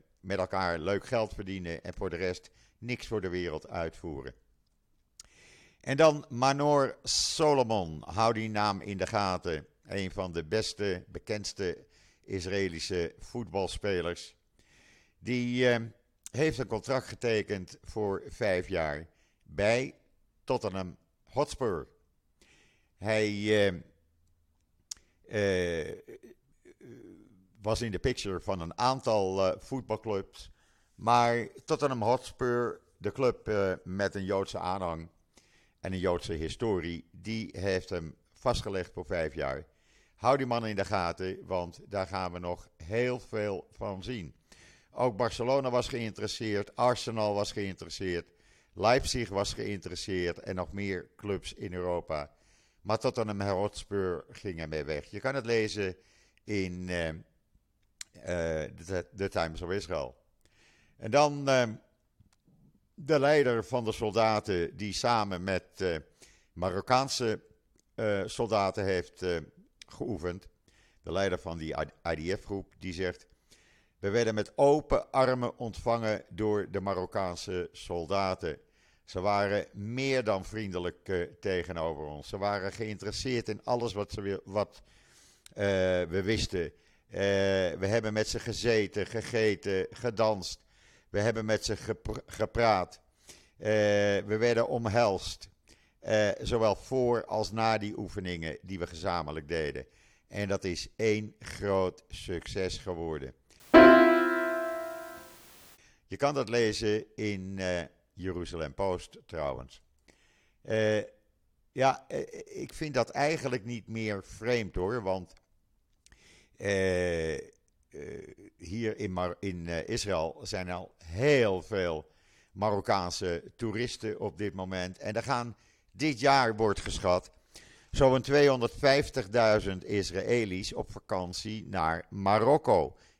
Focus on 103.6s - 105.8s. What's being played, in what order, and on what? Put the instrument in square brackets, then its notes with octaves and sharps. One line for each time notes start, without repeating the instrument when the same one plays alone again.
[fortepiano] C4 E4 F4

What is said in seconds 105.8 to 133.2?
Je kan dat lezen in Jeruzalem Post trouwens. Ja, ik vind dat eigenlijk niet meer vreemd hoor, want hier in, in Israël zijn al heel veel Marokkaanse toeristen op dit moment. En er gaan dit jaar, wordt geschat, zo'n 250.000 Israëli's op vakantie naar Marokko.